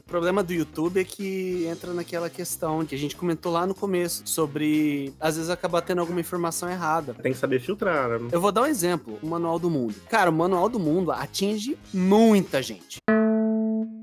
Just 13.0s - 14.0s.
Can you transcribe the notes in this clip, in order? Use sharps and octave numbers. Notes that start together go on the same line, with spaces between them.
A3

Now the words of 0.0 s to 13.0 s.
O problema do YouTube é que entra naquela questão que a gente comentou lá no começo, sobre às vezes acabar tendo alguma informação errada. Tem que saber filtrar, né? Eu vou dar um exemplo, o Manual do Mundo. Cara, o Manual do Mundo atinge muita gente.